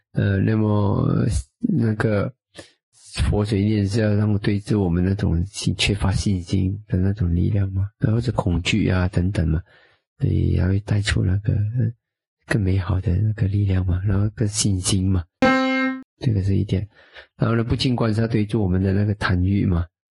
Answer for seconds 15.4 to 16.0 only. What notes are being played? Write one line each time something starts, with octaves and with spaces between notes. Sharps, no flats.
C4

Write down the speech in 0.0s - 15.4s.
呃，那么那个佛水念是要让我对治我们那种信缺乏信心的那种力量嘛，然后是恐惧啊等等嘛，所以也会带出那个。更美好的那个力量嘛，然后更信心嘛，